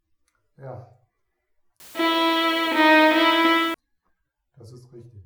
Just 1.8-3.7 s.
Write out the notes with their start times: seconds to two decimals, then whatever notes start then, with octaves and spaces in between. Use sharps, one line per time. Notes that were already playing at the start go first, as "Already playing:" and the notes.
1.96 E4
2.75 D#4
3.14 E4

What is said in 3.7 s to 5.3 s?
das ist richtig.